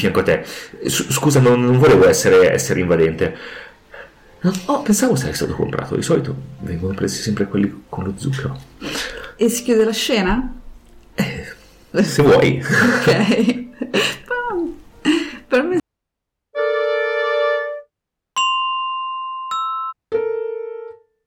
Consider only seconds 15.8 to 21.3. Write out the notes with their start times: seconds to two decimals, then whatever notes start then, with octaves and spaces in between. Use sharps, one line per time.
16.56 A4 A#4 D5
18.37 C6 F7
19.51 E6
20.12 A4 A#4